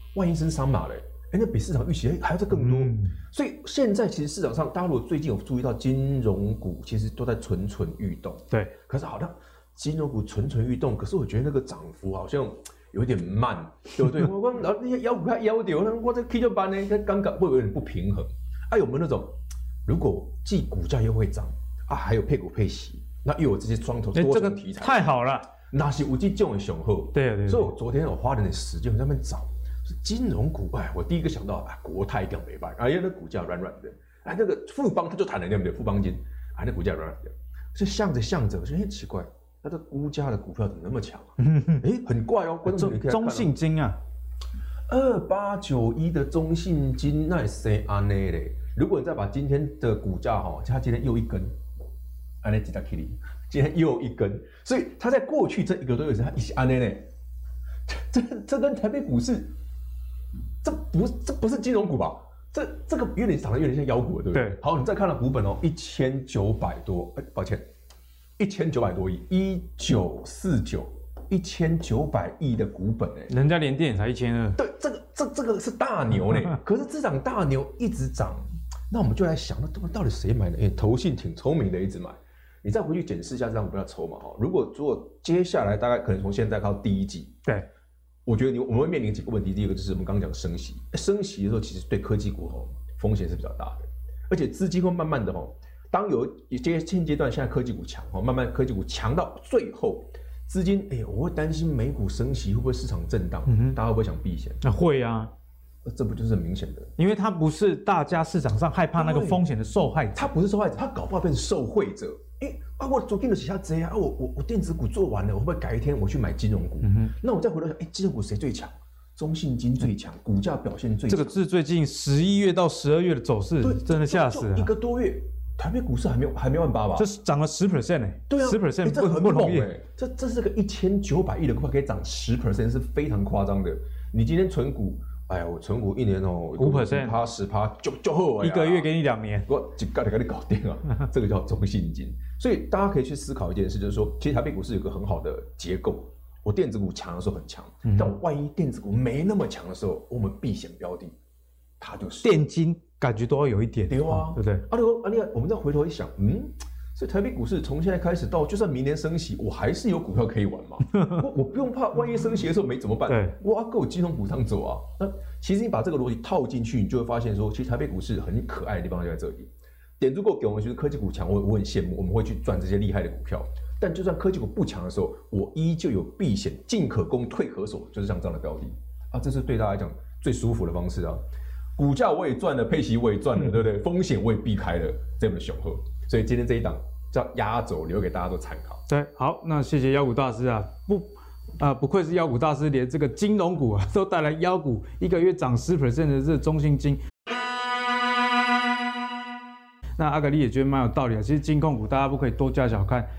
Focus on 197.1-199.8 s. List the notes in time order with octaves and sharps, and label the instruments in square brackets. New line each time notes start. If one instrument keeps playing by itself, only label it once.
[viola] B3 B5